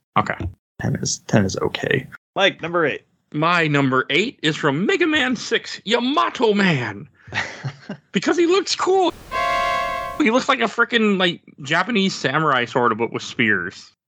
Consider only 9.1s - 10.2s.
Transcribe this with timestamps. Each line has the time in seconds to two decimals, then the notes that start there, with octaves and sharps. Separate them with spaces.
9.32 C5 C#5 E5 F5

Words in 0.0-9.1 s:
Okay. 10 is 10 is okay. Mike, number eight. My number eight is from Mega Man Six, Yamato Man. because he looks cool.